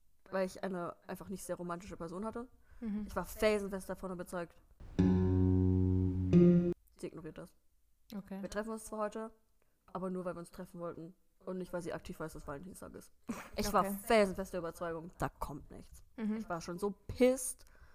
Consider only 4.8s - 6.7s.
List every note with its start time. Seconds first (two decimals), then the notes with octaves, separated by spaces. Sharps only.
4.99 F#2
6.33 F3